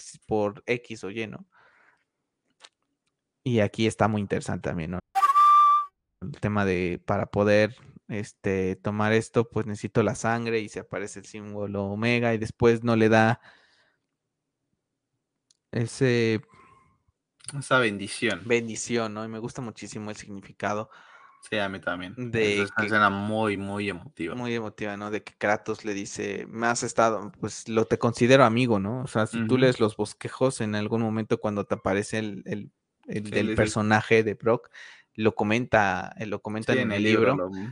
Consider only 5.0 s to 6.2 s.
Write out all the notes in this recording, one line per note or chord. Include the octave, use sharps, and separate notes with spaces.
G5
D6
C#6
D6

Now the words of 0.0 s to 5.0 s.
por X o Y, ¿no? Y aquí está muy interesante también, ¿no?